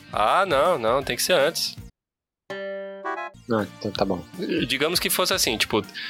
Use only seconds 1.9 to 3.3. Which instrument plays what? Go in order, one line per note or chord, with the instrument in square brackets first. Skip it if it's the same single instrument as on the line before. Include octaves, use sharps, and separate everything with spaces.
[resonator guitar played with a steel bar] G3
[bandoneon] E4 F#4 G4
F4 E5 G#5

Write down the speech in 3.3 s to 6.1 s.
Não, então tá bom. Digamos que fosse assim, tipo,